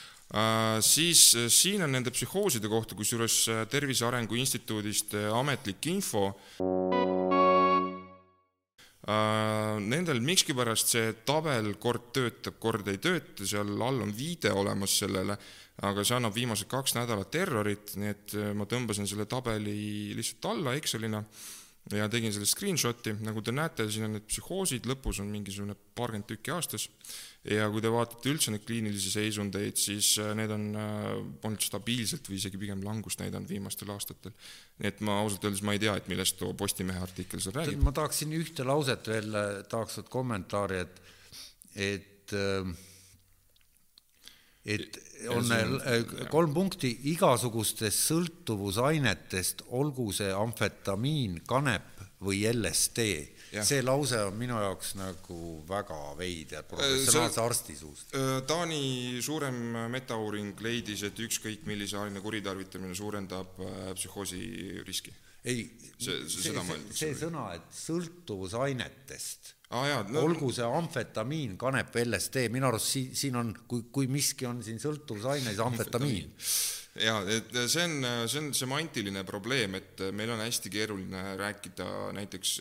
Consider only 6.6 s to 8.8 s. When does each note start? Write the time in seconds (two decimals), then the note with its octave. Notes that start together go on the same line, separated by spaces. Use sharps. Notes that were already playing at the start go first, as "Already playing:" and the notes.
Already playing: F#2
6.92 B3 B4
7.31 C#4 C#5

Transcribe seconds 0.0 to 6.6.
Uh, siis uh, siin on nende psühhooside kohta, kusjuures uh, Tervise Arengu Instituudist ametlik info,